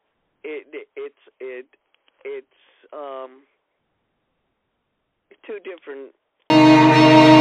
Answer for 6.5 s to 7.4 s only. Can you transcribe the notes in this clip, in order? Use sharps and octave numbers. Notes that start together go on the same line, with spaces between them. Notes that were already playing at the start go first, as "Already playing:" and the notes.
Already playing: C3 D#3 A3 D#4
D#4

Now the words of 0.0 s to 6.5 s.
it, it it's it it's um two different.